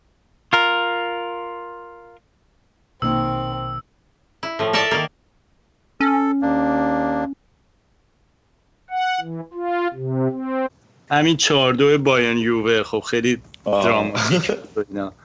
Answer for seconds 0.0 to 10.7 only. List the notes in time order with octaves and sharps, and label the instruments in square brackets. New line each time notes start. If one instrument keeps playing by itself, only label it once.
[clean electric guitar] F4 A#4
[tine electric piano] A#1 B2 [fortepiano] D#3 A#3 [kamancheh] C4 [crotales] E6
[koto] E4
A2 F3
A4 A#4 D5 E5 A5
D#3 A#3
[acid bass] C#4 [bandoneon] A4
[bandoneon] D#2 A#3 D4
[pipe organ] F#5
E3
F4
C3
C4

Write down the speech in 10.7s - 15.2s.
همین 4 دو بایرن یووه خب خیلی دراماتیک